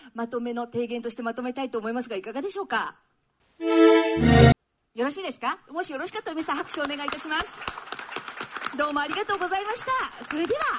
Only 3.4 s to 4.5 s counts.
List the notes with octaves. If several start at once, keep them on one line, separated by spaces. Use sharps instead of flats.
E4 A4
D#2 C3 A#3 F5 F#5 A#6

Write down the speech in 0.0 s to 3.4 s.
まとめの提言としてまとめたいと思いますが、いかがでしょうか？